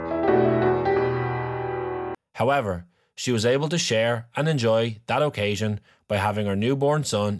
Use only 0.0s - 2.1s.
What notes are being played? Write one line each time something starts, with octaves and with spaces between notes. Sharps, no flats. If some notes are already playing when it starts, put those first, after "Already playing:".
Already playing: E2
E4
G4
B2 A3 D4 F#4
E4
E2 F#4
G4
B2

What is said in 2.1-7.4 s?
However, she was able to share and enjoy that occasion by having her newborn son